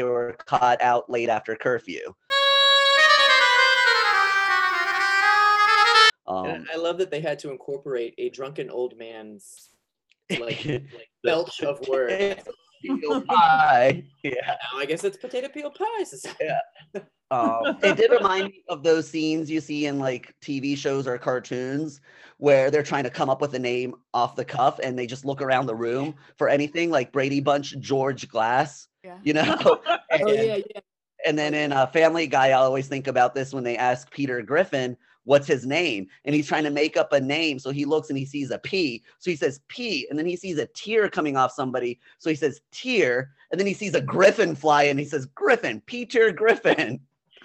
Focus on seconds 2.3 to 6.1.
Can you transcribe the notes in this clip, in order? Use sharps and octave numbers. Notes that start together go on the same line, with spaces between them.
C#5
D#5
D5
C#5
C5
B4
C5
B4
A#4
A4
G#4
G4
F#4
F#4
F4
G4
F#4
G4
G#4
G#4
A4
G#4
A#4
A4